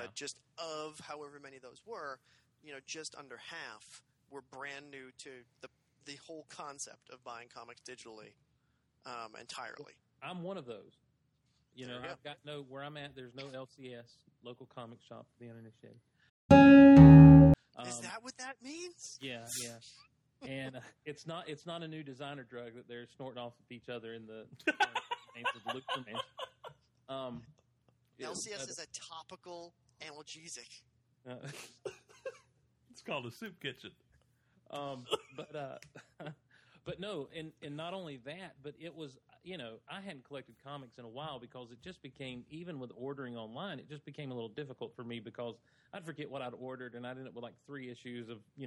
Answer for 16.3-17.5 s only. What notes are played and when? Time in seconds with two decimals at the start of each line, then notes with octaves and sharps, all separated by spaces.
16.51 C#4
16.96 D#2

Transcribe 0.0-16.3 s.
But just of however many those were, you know, just under half were brand new to the the whole concept of buying comics digitally um, entirely. I'm one of those. You There know, you. I've got no where I'm at. There's no LCS, local comic shop for the uninitiated.